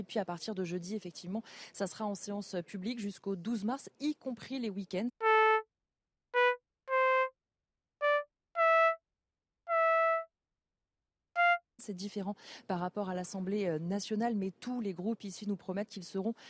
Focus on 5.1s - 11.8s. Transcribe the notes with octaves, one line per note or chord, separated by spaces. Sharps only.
A4
B4
C5
D5
E5
E5
F5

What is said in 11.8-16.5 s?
C'est différent par rapport à l'Assemblée euh, nationale, mais tous les groupes ici nous promettent qu'ils seront